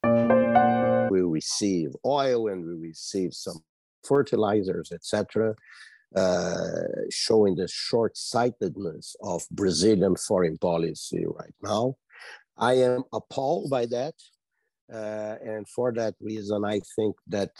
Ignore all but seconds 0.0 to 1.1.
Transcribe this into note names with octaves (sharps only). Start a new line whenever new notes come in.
A#2 D5
A#2
C5
A#2
F#5
A#2
A#2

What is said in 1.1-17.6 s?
will receive oil and will receive some fertilizers, etc uh, showing the short sightedness of Brazilian foreign policy right now. I am appalled by that. Uh, and for that reason, I think that